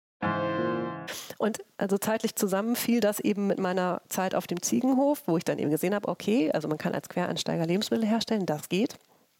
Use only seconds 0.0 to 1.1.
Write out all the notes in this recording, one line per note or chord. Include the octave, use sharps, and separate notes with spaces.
G#2 C#3 E3 E4 C5
A#2